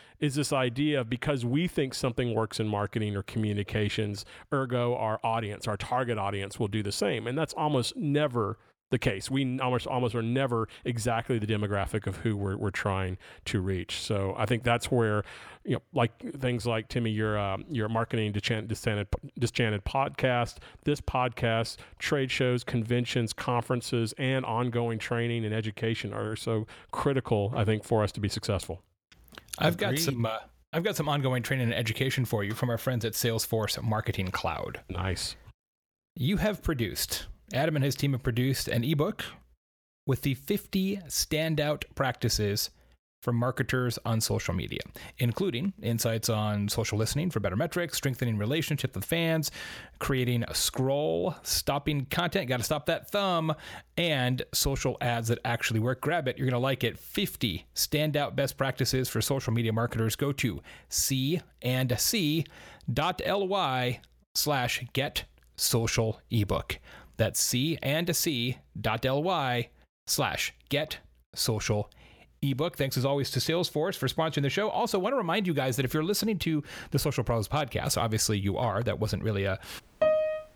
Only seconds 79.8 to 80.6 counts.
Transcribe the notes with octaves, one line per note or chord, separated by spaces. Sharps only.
D#5